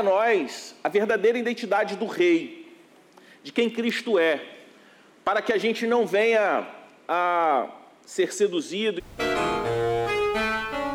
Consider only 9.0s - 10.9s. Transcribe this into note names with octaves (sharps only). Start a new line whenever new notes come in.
D2 B2 A#3 E5
B2 D#3 E3 G#3 F4
A#2
G#4
A3
C#4 D4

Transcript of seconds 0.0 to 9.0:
nós a verdadeira identidade do Rei, de quem Cristo é, para que a gente não venha a ser seduzido